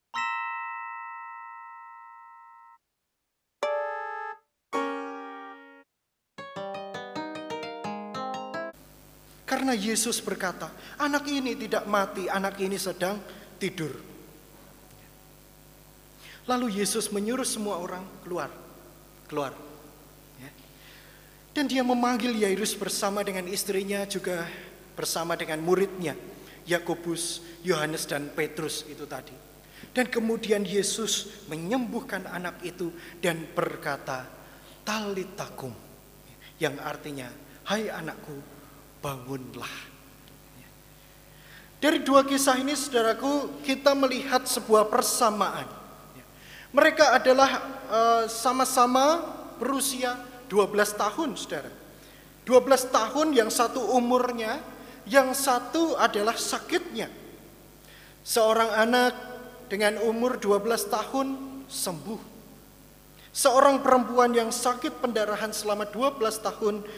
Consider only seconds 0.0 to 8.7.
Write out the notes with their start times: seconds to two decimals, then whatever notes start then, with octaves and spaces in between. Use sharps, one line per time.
0.14 A#5 C6 E6 A#6 B6 E7
3.63 G#4 A4 D5
4.73 C#4 G4 A#4 C#6
6.38 C#5
6.56 G3
6.74 D#5
6.94 B3
7.15 D#4
7.35 D#5
7.50 A#4
7.63 F5
7.84 G#3
8.14 C4
8.34 A#5
8.54 E4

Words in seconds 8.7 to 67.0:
Karena Yesus berkata, anak ini tidak mati, anak ini sedang tidur. Lalu Yesus menyuruh semua orang keluar, keluar. Ya. Dan dia memanggil Yairus bersama dengan istrinya juga bersama dengan muridnya, Yakobus, Yohanes dan Petrus itu tadi. Dan kemudian Yesus menyembuhkan anak itu dan berkata, Talitakum, yang artinya, Hai anakku, bangunlah. Dari dua kisah ini, saudaraku, kita melihat sebuah persamaan mereka adalah eh, sama-sama uh, berusia 12 tahun, saudara. 12 tahun yang satu umurnya, yang satu adalah sakitnya. Seorang anak dengan umur 12 tahun sembuh. Seorang perempuan yang sakit pendarahan selama 12 tahun